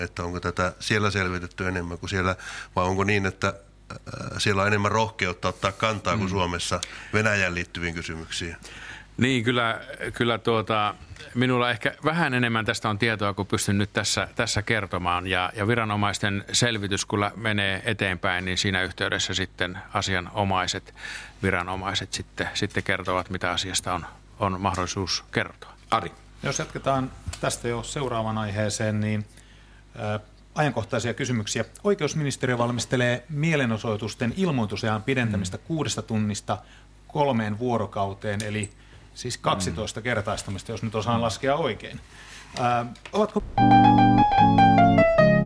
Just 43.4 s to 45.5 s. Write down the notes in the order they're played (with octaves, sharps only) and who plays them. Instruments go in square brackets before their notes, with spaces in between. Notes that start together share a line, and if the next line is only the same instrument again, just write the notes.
[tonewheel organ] A#2 G3 B3 D4 [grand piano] G5
[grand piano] G5
G#5
G5
G#5
G5
[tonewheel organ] A2 F3 A3 C#4 [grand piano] G#5
[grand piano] G5
F5
E5
[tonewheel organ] C#3 F3 G#3 [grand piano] D#5